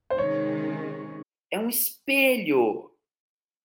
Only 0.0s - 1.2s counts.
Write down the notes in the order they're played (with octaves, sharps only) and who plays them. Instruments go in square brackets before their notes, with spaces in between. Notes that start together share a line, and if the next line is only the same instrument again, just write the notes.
[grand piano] C5
[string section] C3 D#3 G#3 C#4 [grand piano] C#5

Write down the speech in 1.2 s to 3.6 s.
é um espelho.